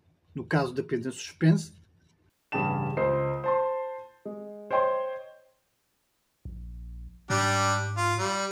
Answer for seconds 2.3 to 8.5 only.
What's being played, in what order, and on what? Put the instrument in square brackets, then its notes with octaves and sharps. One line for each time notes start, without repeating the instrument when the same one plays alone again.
[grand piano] A1 G2 C#3 G4 A5 E7
C#2 C5 C7
C5 A5 C6
G#3
C5 C#5 D#5 G5 C6
[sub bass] A#1
[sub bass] G#2 [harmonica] G3 D4 G4
[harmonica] F4
G3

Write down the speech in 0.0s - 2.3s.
No caso da pena suspensa,